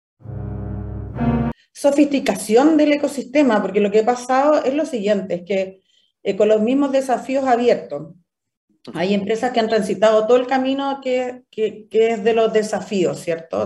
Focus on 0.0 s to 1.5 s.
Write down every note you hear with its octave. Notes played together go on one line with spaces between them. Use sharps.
C2 G#2
C2 B2 D3 A#3 B3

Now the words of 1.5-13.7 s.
sofisticación del ecosistema, porque lo que ha pasado es lo siguiente, es que eh, con los mismos desafíos abiertos, hay empresas que han transitado todo el camino que, que, es de los desafíos, ¿cierto?